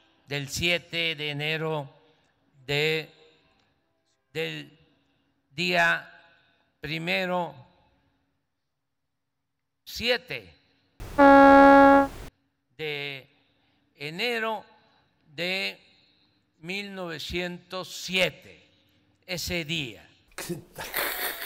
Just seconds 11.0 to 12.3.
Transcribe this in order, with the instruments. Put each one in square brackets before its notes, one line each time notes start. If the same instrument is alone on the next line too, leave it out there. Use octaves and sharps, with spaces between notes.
[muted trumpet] C#4